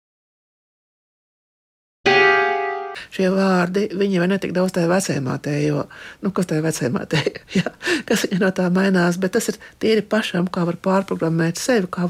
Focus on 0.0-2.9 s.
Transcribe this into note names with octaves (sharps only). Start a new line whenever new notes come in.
G4 G#4 F5 F#5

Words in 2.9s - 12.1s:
šie vārdi viņiem ir ne tik daudz tajā vecēmātē, jo, nu, kas tajā vecēmātē, jā, kas viņa no tā mainās, bet tas ir tīri pašam, kā var pārprogrammēt sevi, kā